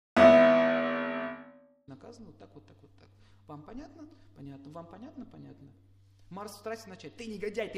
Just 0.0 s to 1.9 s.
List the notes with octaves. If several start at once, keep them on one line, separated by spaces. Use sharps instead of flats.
G#1 B3 E4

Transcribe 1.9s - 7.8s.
наказаны вот так, вот так, вот так. Вам понятно? Понятно. Вам понятно? Понятно. Марс в страсти означает, ты негодяй, ты